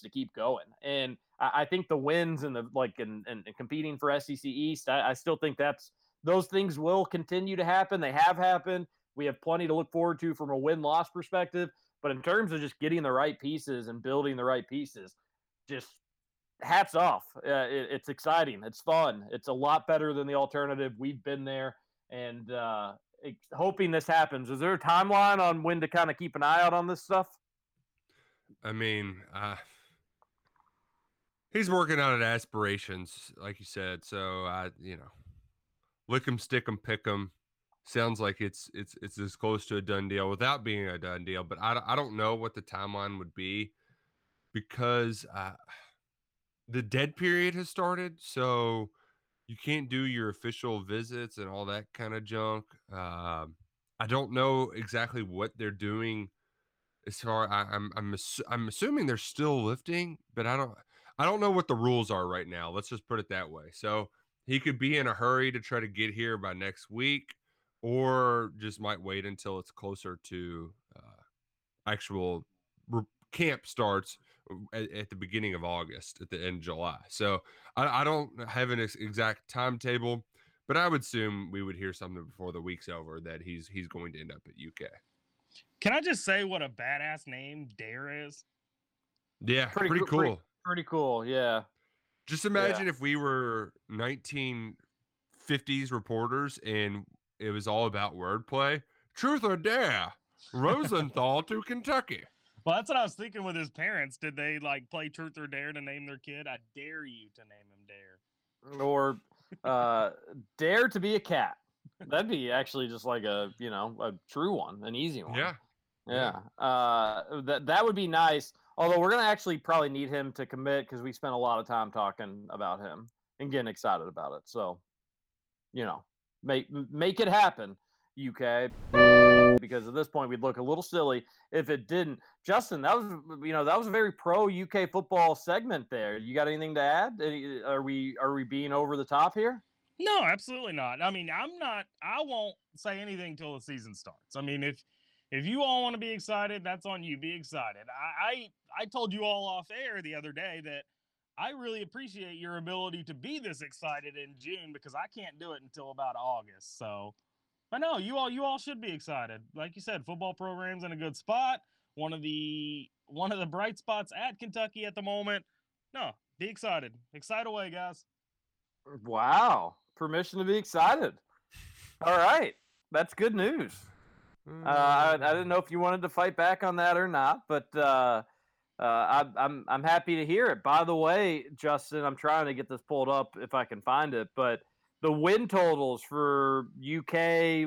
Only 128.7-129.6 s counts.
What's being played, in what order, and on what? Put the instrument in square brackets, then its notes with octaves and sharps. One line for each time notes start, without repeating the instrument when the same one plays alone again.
[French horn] B2 [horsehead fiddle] D5